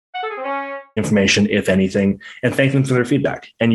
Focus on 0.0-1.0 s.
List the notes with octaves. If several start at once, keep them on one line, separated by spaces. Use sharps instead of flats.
F#5
A4
G#4
C4
C#4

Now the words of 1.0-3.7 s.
information, if anything, and thank them for their feedback. And